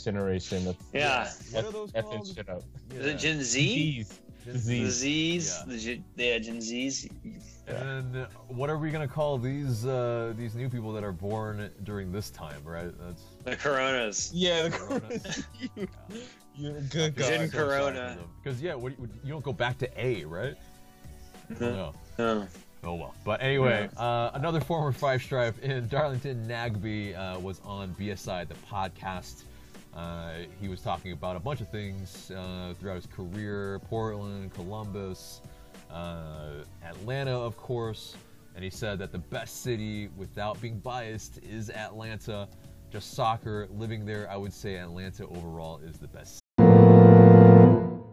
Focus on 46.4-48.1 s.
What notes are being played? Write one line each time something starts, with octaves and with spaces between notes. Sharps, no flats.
A2 F3 A#3 B3